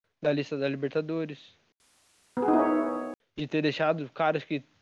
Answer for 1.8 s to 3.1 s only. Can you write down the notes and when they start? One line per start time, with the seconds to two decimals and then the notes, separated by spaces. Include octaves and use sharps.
2.37 B3
2.42 G#4
2.48 D#4
2.54 E4
2.59 C#5